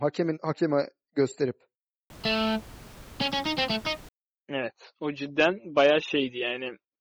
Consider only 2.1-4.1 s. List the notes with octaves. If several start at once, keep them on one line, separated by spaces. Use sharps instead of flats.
A3
C#4
C#4
D#4
C4
A3
D#4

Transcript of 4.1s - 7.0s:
Evet. O cidden bayağı şeydi yani.